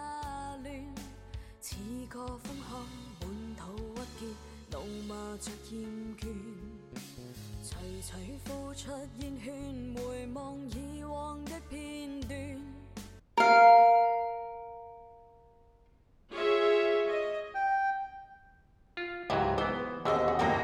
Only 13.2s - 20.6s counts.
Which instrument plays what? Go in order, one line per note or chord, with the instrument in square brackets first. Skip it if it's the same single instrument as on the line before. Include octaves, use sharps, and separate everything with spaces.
[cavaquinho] A#4 F5
[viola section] F4 G#4 C#5 E5
D#5
[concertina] G5
[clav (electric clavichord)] F4
[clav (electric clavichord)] C#2 G#2 F#3 [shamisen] E4 G4
[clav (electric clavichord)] E3 B3 [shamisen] C5
[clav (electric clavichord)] D#2 B2 D3 [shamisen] C#4 G#4 C5 [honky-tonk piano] D#5 E6
[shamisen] F#4
[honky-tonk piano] G#1 F2 A#6 [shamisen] E3 A#3 C4